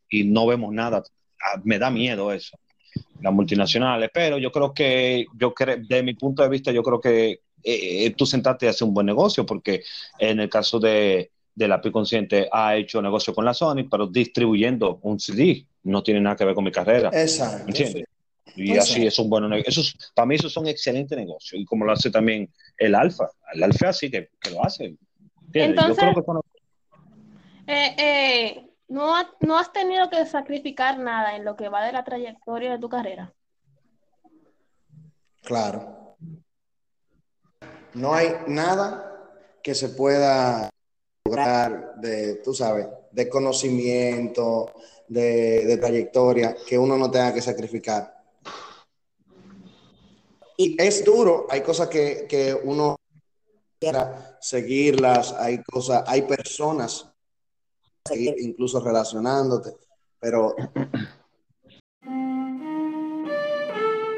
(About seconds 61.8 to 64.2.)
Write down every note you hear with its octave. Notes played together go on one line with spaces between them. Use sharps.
C4
D#4
D5
A4